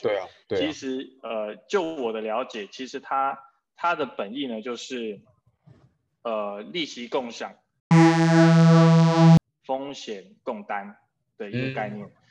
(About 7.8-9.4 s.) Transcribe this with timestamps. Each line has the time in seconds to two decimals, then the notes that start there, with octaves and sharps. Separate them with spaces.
7.91 E3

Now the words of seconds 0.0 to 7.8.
对啊，其实呃，就我的了解，其实它它的本意呢，就是呃，利息共享、